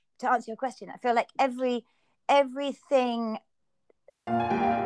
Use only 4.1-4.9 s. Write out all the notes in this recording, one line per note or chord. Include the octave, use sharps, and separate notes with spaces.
A#2 F5
G#5
C2 G5
F5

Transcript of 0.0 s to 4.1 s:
to answer your question i feel like every everything